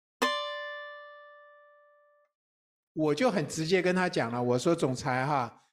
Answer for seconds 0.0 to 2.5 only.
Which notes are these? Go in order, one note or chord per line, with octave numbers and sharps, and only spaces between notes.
D5 C6